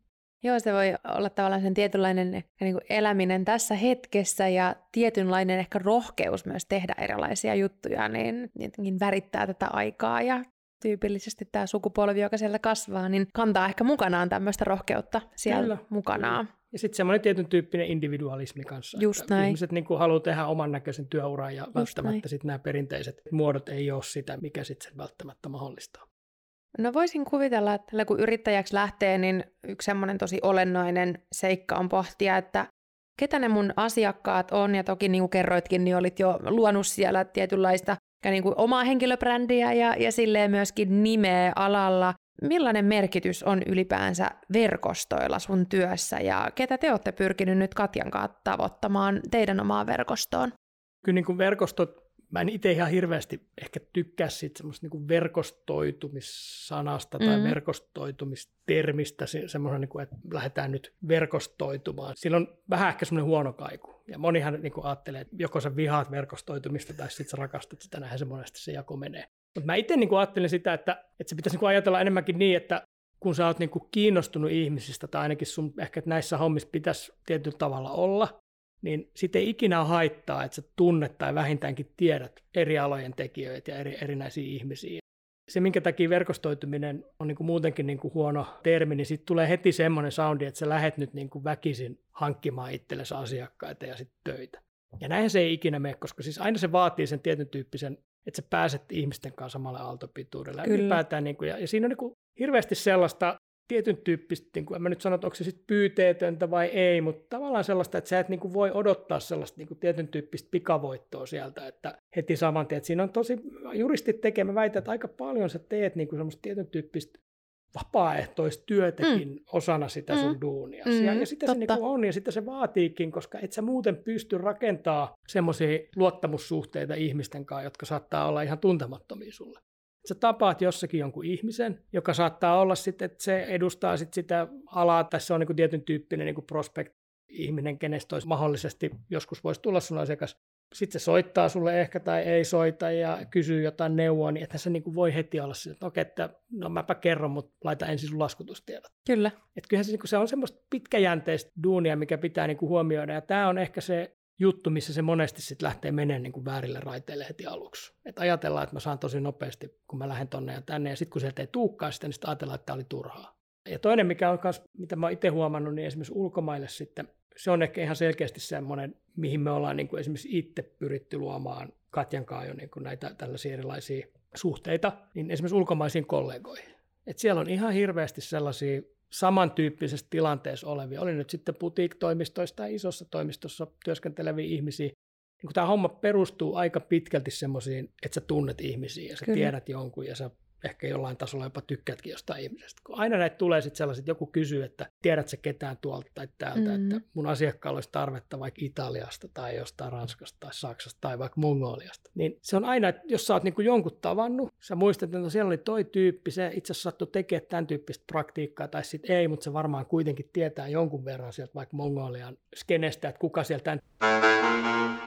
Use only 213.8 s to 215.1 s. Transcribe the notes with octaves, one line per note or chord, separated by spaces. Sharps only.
A2
A2
A#2
A#2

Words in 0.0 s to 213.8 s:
Joo, se voi olla tavallaan sen tietynlainen niin kuin eläminen tässä hetkessä ja tietynlainen ehkä rohkeus myös tehdä erilaisia juttuja, niin jotenkin värittää tätä aikaa ja tyypillisesti tämä sukupolvi, joka siellä kasvaa, niin kantaa ehkä mukanaan tämmöistä rohkeutta siellä Kyllä, mukanaan. Ja sitten semmoinen tietyn tyyppinen individualismi kanssa. Just näin. Ihmiset niin haluaa tehdä oman näköisen työuran ja näin. välttämättä sitten nämä perinteiset muodot ei ole sitä, mikä sitten sen välttämättä mahdollistaa. No voisin kuvitella, että kun yrittäjäksi lähtee, niin yksi semmoinen tosi olennainen seikka on pohtia, että ketä ne mun asiakkaat on, ja toki niin kuin kerroitkin, niin olit jo luonut siellä tietynlaista ja niin kuin omaa henkilöbrändiä ja, ja silleen myöskin nimeä alalla. Millainen merkitys on ylipäänsä verkostoilla sun työssä ja ketä te olette pyrkinyt nyt Katjan kanssa tavoittamaan teidän omaan verkostoon? Kyllä niin kuin verkostot, mä en itse ihan hirveästi ehkä tykkää siitä semmoista niin verkostoitumissanasta tai Mm. verkostoitumistermistä, se- niin kuin, että lähdetään nyt verkostoitumaan. Sillä on vähän ehkä semmoinen huono kaiku. Ja monihan niin kuin ajattelee, että joko sä vihaat verkostoitumista tai sitten sä rakastat sitä, näinhän se monesti se jako menee. Mutta mä itse niin ajattelen sitä, että, että se pitäisi niin kuin ajatella enemmänkin niin, että kun sä oot niin kuin kiinnostunut ihmisistä, tai ainakin sun ehkä näissä hommissa pitäisi tietyllä tavalla olla, niin sitten ei ikinä haittaa, että sä tunnet tai vähintäänkin tiedät eri alojen tekijöitä ja eri, erinäisiä ihmisiä. Se, minkä takia verkostoituminen on niin kuin muutenkin niin kuin huono termi, niin siitä tulee heti semmoinen soundi, että sä lähet nyt niin kuin väkisin hankkimaan itsellesi asiakkaita ja sitten töitä. Ja näin se ei ikinä mene, koska siis aina se vaatii sen tietyn tyyppisen, että sä pääset ihmisten kanssa samalle aaltopituudelle. Kyllä. niin kuin, ja, ja siinä on niin kuin hirveästi sellaista tietyn tyyppistä, niin kuin, en mä nyt sano, että onko se sitten pyyteetöntä vai ei, mutta tavallaan sellaista, että sä et niin kuin voi odottaa sellaista niin kuin tietyn tyyppistä pikavoittoa sieltä, että heti saman tien, että siinä on tosi, juristit tekee, mä väitän, että aika paljon sä teet niin kuin semmoista tietyn tyyppistä vapaaehtoistyötäkin mm. osana sitä sun Mm. duunia. Mm, Ja, ja sitä se totta. niin on, ja sitä se vaatiikin, koska et sä muuten pysty rakentaa semmoisia luottamussuhteita ihmisten kanssa, jotka saattaa olla ihan tuntemattomia sulle. Sä tapaat jossakin jonkun ihmisen, joka saattaa olla sitten, että se edustaa sit sitä alaa, se on niin tietyn tyyppinen niin prospect ihminen, kenestä olisi mahdollisesti joskus voisi tulla sun asiakas. Sitten se soittaa sulle ehkä tai ei soita ja kysyy jotain neuvoa, niin että se niin voi heti olla sille, että okei, että no mäpä kerron, mutta laita ensin sun laskutustiedot. Kyllä. Että kyllähän se, niin se on semmoista pitkäjänteistä duunia, mikä pitää niin huomioida. Ja tämä on ehkä se juttu, missä se monesti sitten lähtee menemään niin väärille raiteille heti aluksi. Että ajatellaan, että mä saan tosi nopeasti, kun mä lähden tonne ja tänne, ja sitten kun sieltä ei tuukkaan sitä, niin sitten ajatellaan, että tämä oli turhaa. Ja toinen, mikä on myös, mitä mä itse huomannut, niin esimerkiksi ulkomaille sitten, se on ehkä ihan selkeästi semmoinen, mihin me ollaan niin kuin esimerkiksi itse pyritty luomaan Katjan kanssa jo niin kuin näitä tällaisia erilaisia suhteita, niin esimerkiksi ulkomaisiin kollegoihin. Et siellä on ihan hirveästi sellaisia samantyyppisessä tilanteessa olevia, oli nyt sitten butiiktoimistoissa tai isossa toimistossa työskenteleviä ihmisiä. Niin kun tämä homma perustuu aika pitkälti semmoisiin, että sä tunnet ihmisiä ja sä. Kyllä. tiedät jonkun ja sä ehkä jollain tasolla jopa tykkäätkin jostain ihmisestä. Kun aina näitä tulee sitten sellaiset, joku kysyy, että tiedät sä ketään tuolta tai täältä, Mm. että mun asiakkaalla olisi tarvetta vaikka Italiasta tai jostain Ranskasta tai Saksasta tai vaikka Mongoliasta. Niin se on aina, että jos sä oot niinku jonkun tavannut, sä muistat, että no siellä oli toi tyyppi, se itse asiassa sattui tekemään tämän tyyppistä praktiikkaa tai sitten ei, mutta se varmaan kuitenkin tietää jonkun verran sieltä vaikka Mongolian skenestä, että kuka siellä tämän